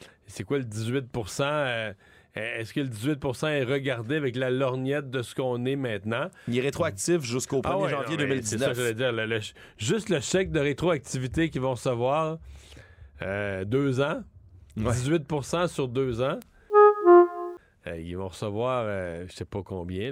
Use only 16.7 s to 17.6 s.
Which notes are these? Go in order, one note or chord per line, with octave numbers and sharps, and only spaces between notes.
G#4
F4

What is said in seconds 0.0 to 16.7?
c'est quoi le 18% euh, Est-ce que le 18% est regardé avec la lorgnette de ce qu'on est maintenant? Il est rétroactif jusqu'au 1er Ah ouais, janvier non, mais C'est ça, 2019. j'allais dire. le- le- juste le chèque de rétroactivité qu'ils vont recevoir, euh, deux ans, 18% sur deux ans.